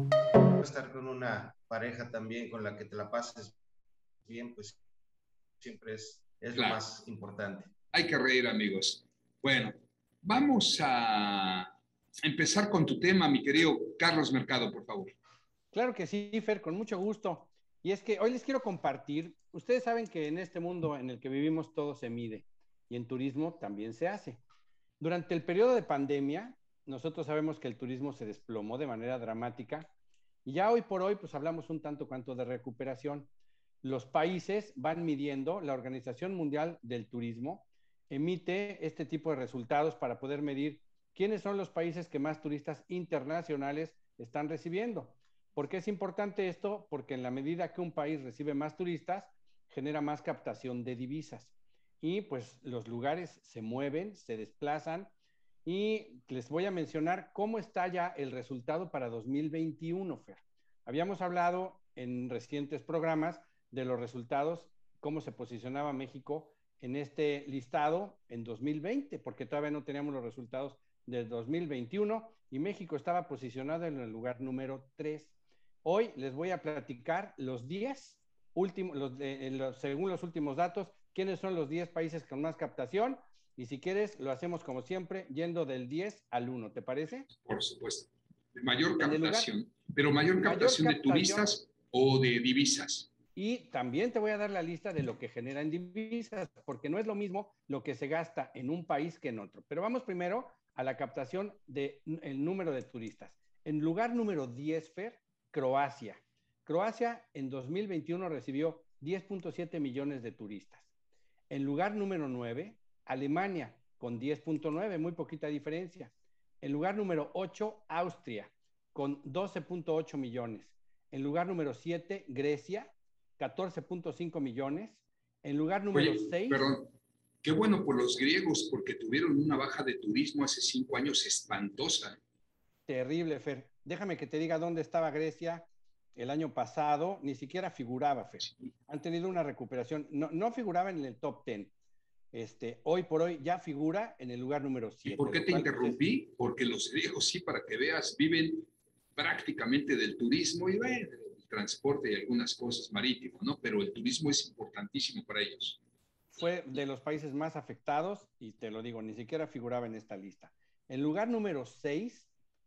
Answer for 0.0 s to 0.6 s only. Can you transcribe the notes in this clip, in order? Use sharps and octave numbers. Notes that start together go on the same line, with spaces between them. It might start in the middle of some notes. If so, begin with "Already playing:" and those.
Already playing: C#3
D#5
C#3 F#3 A3